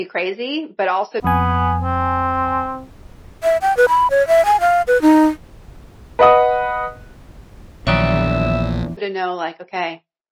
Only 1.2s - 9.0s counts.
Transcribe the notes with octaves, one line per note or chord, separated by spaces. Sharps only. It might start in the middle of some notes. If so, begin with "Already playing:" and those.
F2 B3 G#5
C4
E5
G5
B4
B5
C#5
E5
G#5
F5
B4
D#4
B4 D#5 F#5 D#6
A#1 E2 D#3 F#3 C#5 D5 E5 G5